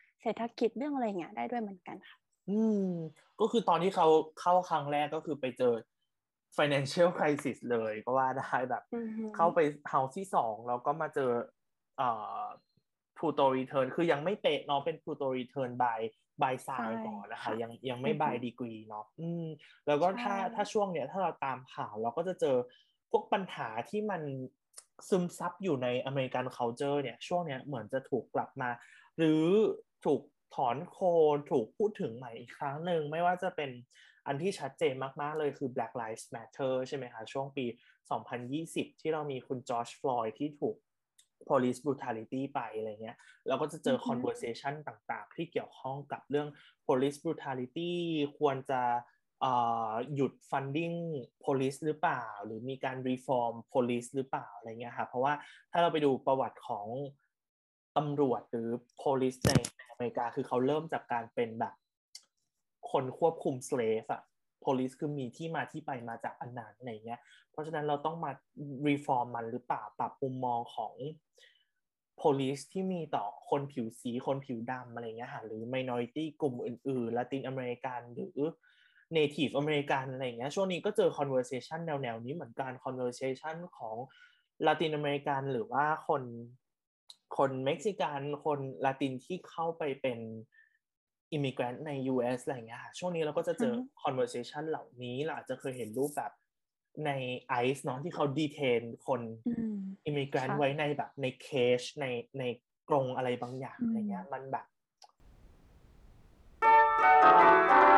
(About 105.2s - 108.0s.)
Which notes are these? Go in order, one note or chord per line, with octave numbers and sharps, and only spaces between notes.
A4 D5
A4 D#5 F#5
F3 A3 D#4 G#4
E4 F#4 D6
G3 C4 D4 F#4
E4